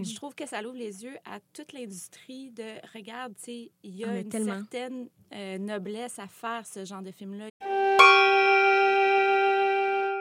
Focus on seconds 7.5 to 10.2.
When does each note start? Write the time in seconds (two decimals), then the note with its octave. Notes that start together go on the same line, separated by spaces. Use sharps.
7.66 G4
7.99 C#6 F6 D7 D#7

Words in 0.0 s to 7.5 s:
Je trouve que ça ouvre les yeux à toute l'industrie de regarde, tu sais, il y a Ah, une tellement. certaine euh, noblesse à faire ce genre de film-là.